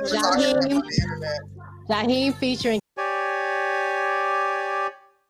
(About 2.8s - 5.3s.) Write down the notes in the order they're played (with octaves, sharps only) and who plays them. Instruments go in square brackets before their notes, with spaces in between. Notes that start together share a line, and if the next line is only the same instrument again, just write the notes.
[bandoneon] G4 C#5 D5 G#5